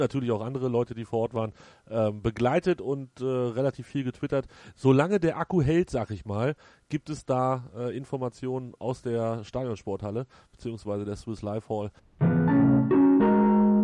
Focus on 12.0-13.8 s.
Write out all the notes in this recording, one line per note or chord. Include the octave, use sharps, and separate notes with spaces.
C#2 G#2 E3 F3 B3
C2 A2 C#4 A5
C#4 D#4 F#4
G#3 F#4 A#4 D#5 A#5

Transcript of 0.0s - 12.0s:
natürlich auch andere Leute, die vor Ort waren, ähm, begleitet und äh, relativ viel getwittert. Solange der Akku hält, sag ich mal, gibt es da äh, Informationen aus der Stadionsporthalle, beziehungsweise der Swiss Life Hall.